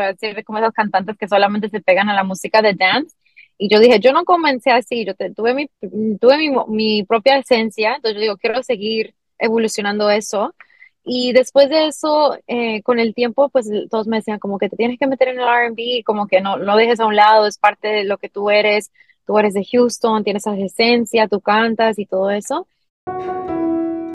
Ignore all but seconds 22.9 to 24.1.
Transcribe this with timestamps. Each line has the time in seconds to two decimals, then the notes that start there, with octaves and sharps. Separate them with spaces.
23.07 F#4
23.27 F#4
23.48 E4